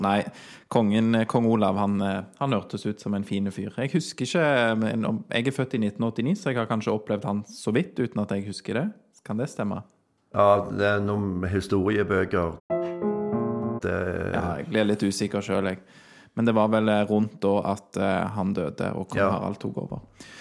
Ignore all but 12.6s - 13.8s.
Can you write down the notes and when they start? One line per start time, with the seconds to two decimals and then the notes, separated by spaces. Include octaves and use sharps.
12.70 F3 E5
13.02 G#3
13.32 A#2
13.63 A#2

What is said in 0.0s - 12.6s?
Nei, kongen, kong Olav han, han hørtes ut som en fin fyr. Jeg husker ikke Jeg er født i 1989, så jeg har kanskje opplevd han så vidt uten at jeg husker det. Kan det stemme? Ja, det er noen historiebøker.